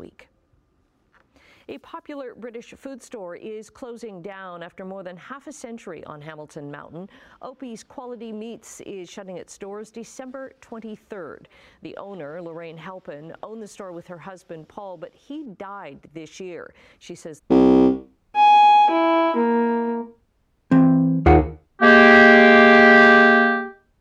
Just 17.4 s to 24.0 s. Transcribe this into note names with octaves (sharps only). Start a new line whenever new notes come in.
C2
G#5
E4
A#3
E3 C4
D#2 F4 G#4 F#5
G#3 A#3 G4